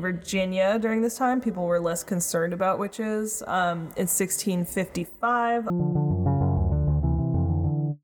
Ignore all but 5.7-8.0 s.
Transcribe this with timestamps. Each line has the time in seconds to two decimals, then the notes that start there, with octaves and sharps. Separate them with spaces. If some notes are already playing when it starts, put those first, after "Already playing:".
Already playing: F3
5.79 D3
5.95 D3
6.10 F#2
6.26 C#3
6.41 F#2
6.57 D2
6.71 D3
6.87 D2
7.03 C3 E3
7.18 C3
7.34 F2
7.49 D3
7.64 D3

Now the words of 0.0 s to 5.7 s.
Virginia during this time, people were less concerned about witches. Um, in 1655,